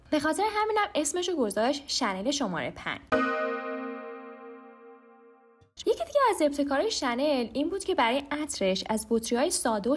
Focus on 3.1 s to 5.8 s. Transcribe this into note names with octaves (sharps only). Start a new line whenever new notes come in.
A#3 C4 D#5 D#6 F#6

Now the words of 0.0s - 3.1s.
به خاطر همینم اسمش رو گذاشت شنل شماره پنج.